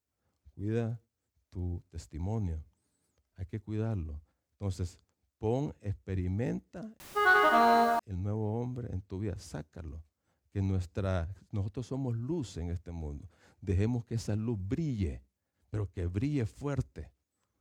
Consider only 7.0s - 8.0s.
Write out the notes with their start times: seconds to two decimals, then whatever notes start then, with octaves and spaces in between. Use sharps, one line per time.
7.16 G#4
7.25 F#4
7.34 G#4
7.43 D#4
7.52 A#3